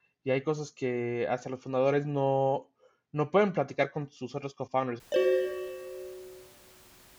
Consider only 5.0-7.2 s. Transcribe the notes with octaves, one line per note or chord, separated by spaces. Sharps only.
F#4 C5 D5